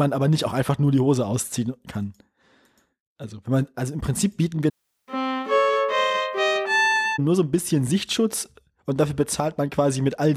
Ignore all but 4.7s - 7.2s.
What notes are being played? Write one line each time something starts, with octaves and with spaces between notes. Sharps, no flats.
C4
A4 C#5
C5 D#5
G4 D#5
A5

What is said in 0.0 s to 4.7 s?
man aber nicht auch einfach nur die Hose ausziehen kann. Also, wenn man, also im Prinzip bieten wir